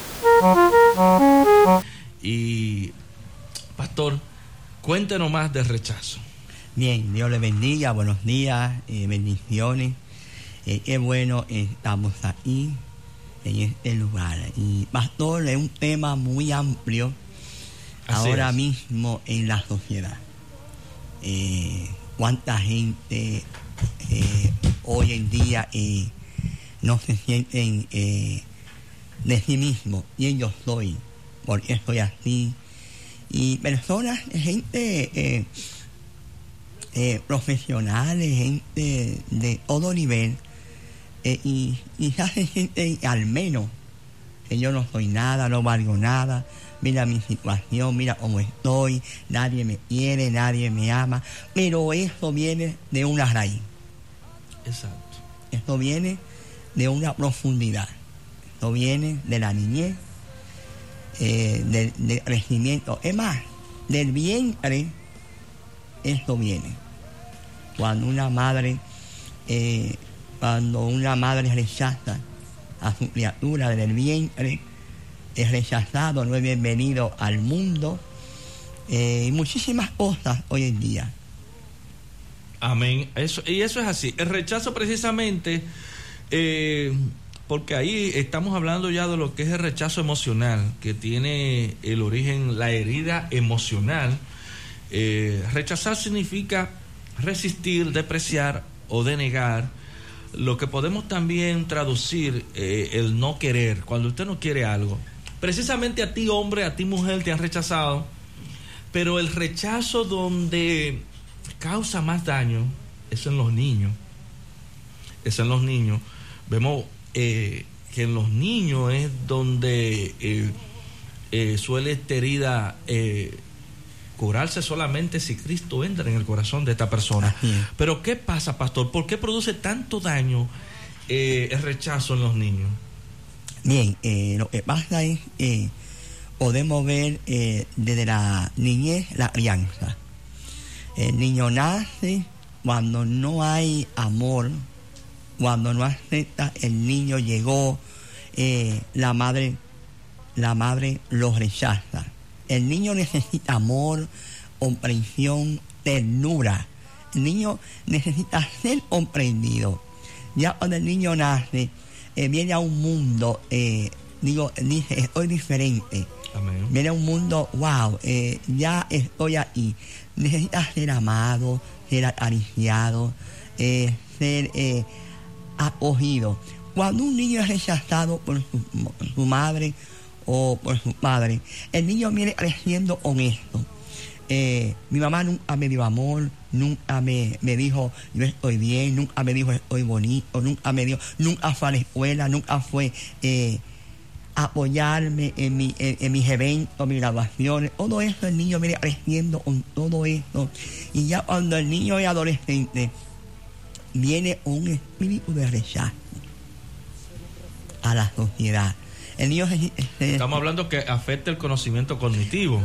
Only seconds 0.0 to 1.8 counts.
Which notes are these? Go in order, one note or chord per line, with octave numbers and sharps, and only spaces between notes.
A#4
F#3
F4
A#4
F#3
C#4
G#4
F#3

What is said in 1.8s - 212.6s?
Y, pastor, cuéntenos más del rechazo. Bien, Dios le bendiga, buenos días, eh, bendiciones. Eh, qué bueno estamos ahí, en este lugar. Y pastor, es un tema muy amplio ahora mismo en la sociedad. Eh, cuánta gente eh, hoy en día no se sienten de sí mismo y yo soy, porque estoy así. Y personas, gente profesionales, gente de todo nivel, eh, y, se siente al menos que yo no soy nada, no valgo nada, mira mi situación, mira cómo estoy, nadie me quiere, nadie me ama, pero eso viene de una raíz. Exacto. Esto viene de una profundidad, esto viene de la niñez, eh, del, crecimiento, es más, del vientre, esto viene. Cuando una madre eh, cuando una madre rechaza a su criatura del vientre, es rechazado, no es bienvenido al mundo, eh, y muchísimas cosas hoy en día. Amén. Eso, y eso es así. El rechazo precisamente, eh, porque ahí estamos hablando ya de lo que es el rechazo emocional, que tiene el origen, la herida emocional. Eh, rechazar significa resistir, depreciar o denegar lo que podemos también traducir eh, el no querer, cuando usted no quiere algo. Precisamente a ti hombre, a ti mujer te han rechazado, pero el rechazo donde causa más daño es en los niños. Es en los niños. Vemos eh, que en los niños es donde eh, suele esta herida curarse solamente si Cristo entra en el corazón de esta persona. Pero ¿qué pasa, pastor? ¿Por qué produce tanto daño eh, el rechazo en los niños? Bien, eh, lo que pasa es que podemos ver eh, desde la niñez la crianza. El niño nace cuando no hay amor, cuando no acepta, el niño llegó, la madre, la madre lo rechaza el niño necesita amor, comprensión, ternura. El niño necesita ser comprendido. Ya cuando el niño nace, eh, viene a un mundo, eh, digo, dice, estoy diferente. Viene a un mundo, wow, eh, ya estoy aquí. Necesita ser amado, ser acariciado, ser acogido. Cuando un niño es rechazado por su madre, o por su padre. El niño viene creciendo con esto. Eh, mi mamá nunca me dio amor, nunca me, dijo yo estoy bien, nunca me dijo estoy bonito, nunca me dio, nunca fue a la escuela, nunca fue eh, apoyarme en, mi, en, mis eventos, mis grabaciones, todo eso el niño viene creciendo con todo eso. Y ya cuando el niño es adolescente, viene un espíritu de rechazo a la sociedad. El niño Estamos hablando que afecta el conocimiento cognitivo.